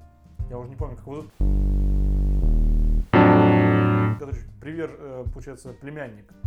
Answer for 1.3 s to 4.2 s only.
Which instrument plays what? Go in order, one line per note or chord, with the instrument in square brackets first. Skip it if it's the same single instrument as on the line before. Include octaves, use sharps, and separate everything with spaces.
[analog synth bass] G1
D#1
[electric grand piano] F2 F#3 D4 [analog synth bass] A2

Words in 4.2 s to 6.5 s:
который привер, э, получается, племянник